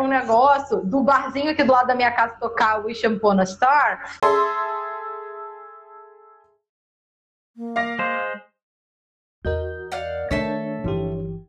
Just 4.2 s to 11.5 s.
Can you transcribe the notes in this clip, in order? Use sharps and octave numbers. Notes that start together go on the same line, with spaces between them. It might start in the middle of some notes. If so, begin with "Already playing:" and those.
G#4 A4 E5 C6
A#3
F5 D6 A#6
G#3 C5
E2 F#4 A#4 D#5 G6
D5 F5 F#5
D#3 A3 D4 A4 C#5 E5 A5
G1 E3 F3 G4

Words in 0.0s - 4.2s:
um negócio do barzinho aqui do lado da minha casa tocar o Wish Upon a Star